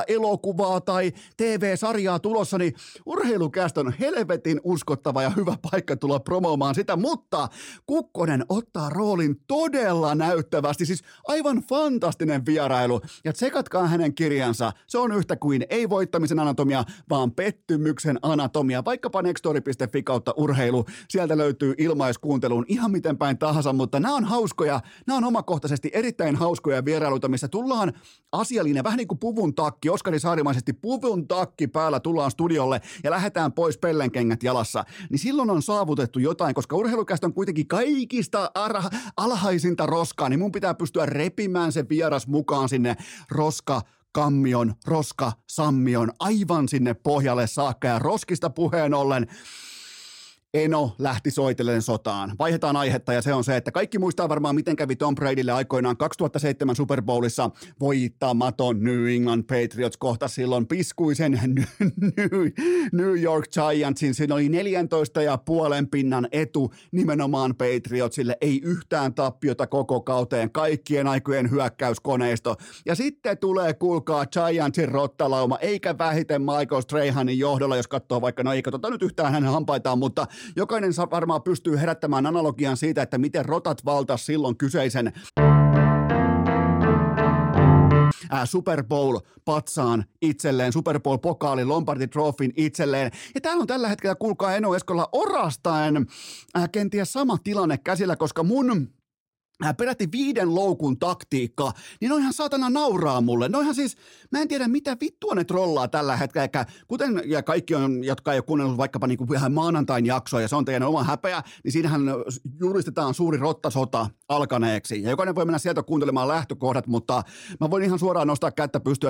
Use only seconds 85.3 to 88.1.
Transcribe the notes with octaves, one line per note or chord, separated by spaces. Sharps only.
D2 D3 A3
D2 D3 A3
F2 E3 A#3
F2 E3 A#3
E2 D3 A3
E2 D3 A3
G1 F2 D3
D3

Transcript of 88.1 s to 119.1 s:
ää, Super Bowl-patsaan itselleen, Super Bowl-pokaali, Lombardi Trophyn itselleen. Ja täällä on tällä hetkellä, kuulkaa Eno Eskolla, orastaen ää, kenties sama tilanne käsillä, koska mun peräti viiden loukun taktiikka, niin on ihan saatana nauraa mulle. No ihan siis, mä en tiedä mitä vittua ne trollaa tällä hetkellä, kuten ja kaikki on, jotka ei ole kuunnellut vaikkapa niin kuin maanantain jaksoa ja se on teidän oma häpeä, niin siinähän julistetaan suuri rottasota alkaneeksi. Ja jokainen voi mennä sieltä kuuntelemaan lähtökohdat, mutta mä voin ihan suoraan nostaa kättä pystyä,